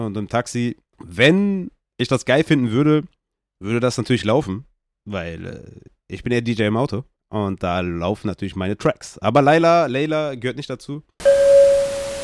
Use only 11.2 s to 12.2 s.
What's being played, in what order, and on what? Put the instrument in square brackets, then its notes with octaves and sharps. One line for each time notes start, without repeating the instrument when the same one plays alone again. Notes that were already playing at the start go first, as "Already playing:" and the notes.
[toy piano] C#5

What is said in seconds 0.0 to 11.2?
Und im Taxi, wenn ich das geil finden würde, würde das natürlich laufen, weil äh, ich bin ja DJ im Auto und da laufen natürlich meine Tracks. Aber Laila, Layla gehört nicht dazu.